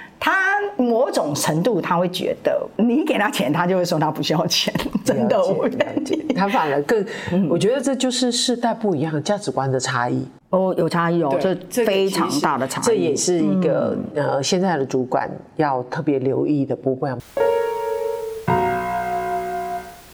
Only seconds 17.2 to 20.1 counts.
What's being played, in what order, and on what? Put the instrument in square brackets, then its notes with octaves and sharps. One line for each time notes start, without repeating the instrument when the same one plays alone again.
[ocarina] A4 [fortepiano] A#4 C#5
[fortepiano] B1 A#5 [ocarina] F5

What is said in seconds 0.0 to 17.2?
他某种程度他会觉得你给他钱，他就会说他不需要钱。真的，我感觉他反而更，我觉得这就是世代不一样价值观的差异。哦，有差异哦，这非常大的差异。这也是一个呃，现在的主管要特别留意的部分。